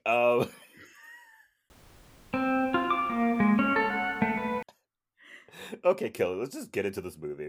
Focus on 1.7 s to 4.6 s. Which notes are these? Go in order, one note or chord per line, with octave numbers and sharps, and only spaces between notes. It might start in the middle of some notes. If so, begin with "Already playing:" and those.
C4
F4
D6
A#3
G#3
C#4
A4
F#5
A3
B4